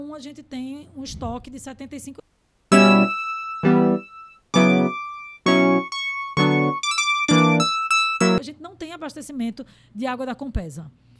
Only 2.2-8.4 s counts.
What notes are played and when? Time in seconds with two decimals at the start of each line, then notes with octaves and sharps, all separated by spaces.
2.72 B2 G3 C#4 E4 E6
3.63 E3 G3 B3
4.54 C#3 F#3 B3 E4 D6
5.46 B2 F#3 C#4 E4 C#6
5.92 C#6
6.37 D3 F#3 B3 D4 C#6
6.83 D6
6.91 E6
6.98 D6
7.28 E3 A#3 D4 D6
7.60 E6
7.91 E6
8.20 F#3 A#3 E4 E6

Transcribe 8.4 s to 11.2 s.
A gente não tem abastecimento de água da Compesa.